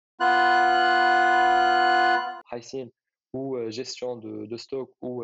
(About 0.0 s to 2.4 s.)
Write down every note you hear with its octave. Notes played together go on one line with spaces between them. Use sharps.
B3 F4 F#6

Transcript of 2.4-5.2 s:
pricing, ou euh, gestion de, stock ou